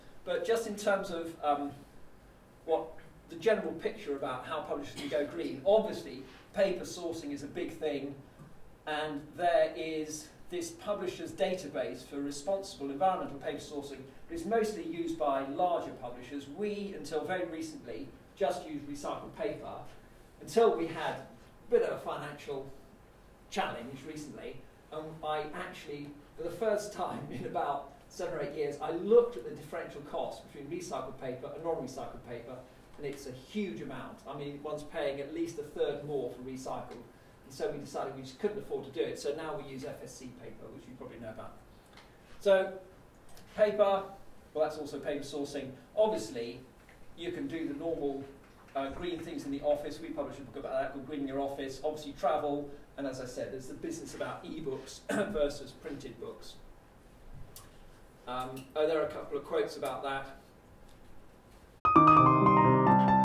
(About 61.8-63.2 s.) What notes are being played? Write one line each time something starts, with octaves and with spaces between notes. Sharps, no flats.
D#6
D#3 D6
D#6
C3 D6
C6
G3 C6
A#5
C3
G3 A5
A5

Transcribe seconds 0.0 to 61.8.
But just in terms of um, what the general picture about how publishers can go green, obviously paper sourcing is a big thing, and there is this publisher's database for responsible environmental paper sourcing, but it's mostly used by larger publishers. We, until very recently, just used recycled paper until we had a bit of a financial challenge recently. And I actually, for the first time in about seven or eight years, I looked at the differential cost between recycled paper and non-recycled paper, and it's a huge amount. I mean, one's paying at least a third more for recycled and so we decided we just couldn't afford to do it. So now we use FSC paper, which you probably know about. So paper, Well, that's also paper sourcing. Obviously, you can do the normal uh, green things in the office. We published a book about that called Green Your Office. Obviously, travel, and as I said, there's the business about e-books versus printed books. Um, oh, there are a couple of quotes about that.